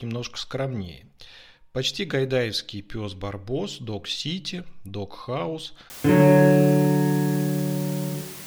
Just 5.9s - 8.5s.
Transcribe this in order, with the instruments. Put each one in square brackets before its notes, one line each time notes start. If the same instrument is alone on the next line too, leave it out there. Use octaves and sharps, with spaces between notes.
[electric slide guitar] D3 F#3